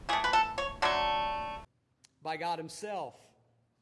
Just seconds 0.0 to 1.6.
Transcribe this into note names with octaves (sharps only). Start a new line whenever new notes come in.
E3 A3 G#4
B4
A4
C#5
D3 F#3 A3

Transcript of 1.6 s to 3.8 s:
by God Himself.